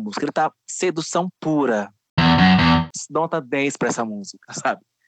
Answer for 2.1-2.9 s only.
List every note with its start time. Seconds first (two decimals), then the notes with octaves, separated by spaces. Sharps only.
2.18 E2
2.38 F#2
2.58 E2